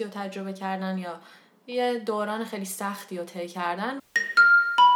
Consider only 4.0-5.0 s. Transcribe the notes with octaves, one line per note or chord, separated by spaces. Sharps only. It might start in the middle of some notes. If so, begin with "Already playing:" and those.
A#6
F6
B5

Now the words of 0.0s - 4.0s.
رو تجربه کردن یا یه دوران خیلی سختی رو طی کردن.